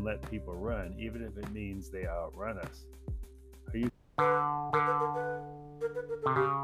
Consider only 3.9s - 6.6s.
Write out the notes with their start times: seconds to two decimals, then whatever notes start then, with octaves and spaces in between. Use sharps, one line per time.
4.18 D3 B4
4.73 D3 A#4
4.86 B4
5.00 A#4
5.14 B4
5.81 A#4
5.95 B4
6.09 A#4
6.22 A4
6.26 C3
6.36 C#3 G4